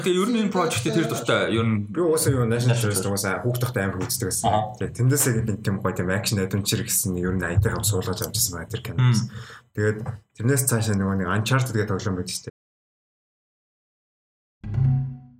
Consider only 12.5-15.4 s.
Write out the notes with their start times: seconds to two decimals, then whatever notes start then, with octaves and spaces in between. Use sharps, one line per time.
14.64 G#2
14.74 C3
14.84 B3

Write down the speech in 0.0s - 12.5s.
Тэгээ ер нь энэ project тэр дуртай. Ер нь би уусаа юу national treasure уусаа хүүхдтэй амар үздэг байсан. Тэгээ тэндээсээ нэг тийм гоё тийм action adventure гэсэн ер нь айдаг хам суулгаж авчихсан байна тэр кино. Тэгээд тэрнээс цаашаа нөгөө нэг Uncharted гэдэг тоглоом байж тээ.